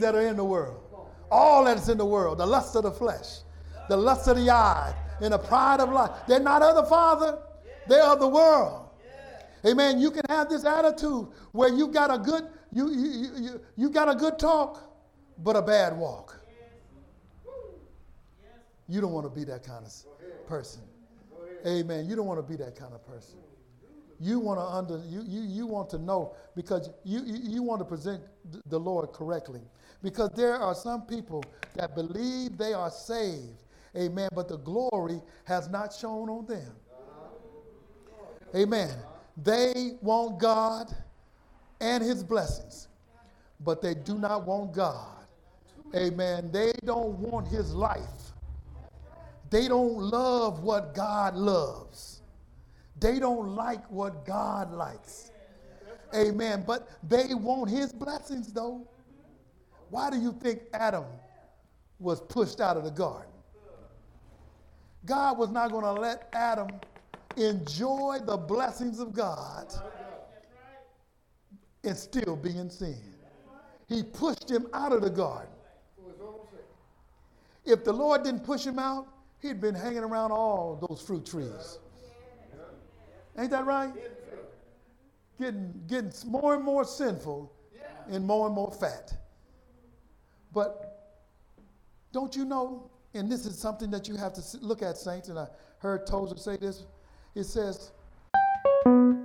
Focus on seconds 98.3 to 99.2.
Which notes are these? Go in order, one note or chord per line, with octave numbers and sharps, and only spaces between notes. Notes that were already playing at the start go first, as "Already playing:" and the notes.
G5
C#5
B3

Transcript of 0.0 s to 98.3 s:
that are in the world. All that is in the world, the lust of the flesh, the lust of the eye, and the pride of life. They're not of the Father, they're of the world. Amen. You can have this attitude where you got a good, you, you, you, you got a good talk, but a bad walk. You don't want to be that kind of person. Amen. You don't want to be that kind of person. You want to under you, you, you want to know because you, you, you want to present the Lord correctly. Because there are some people that believe they are saved. Amen. But the glory has not shown on them. Amen. They want God and his blessings, but they do not want God. Amen. They don't want his life. They don't love what God loves. They don't like what God likes. Amen. But they want his blessings, though. Why do you think Adam was pushed out of the garden? God was not going to let Adam enjoy the blessings of God and still be in sin. He pushed him out of the garden. If the Lord didn't push him out, he'd been hanging around all those fruit trees. Ain't that right? Getting, getting more and more sinful and more and more fat. But don't you know, and this is something that you have to look at, saints, and I heard Tozer say this it says,